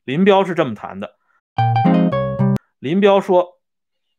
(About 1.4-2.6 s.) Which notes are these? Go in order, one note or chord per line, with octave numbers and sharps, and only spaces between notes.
A#2 G5
G5
F3 G#3 C4 D#4
D#5
C2 C#5
C3 G3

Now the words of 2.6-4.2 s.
林彪说，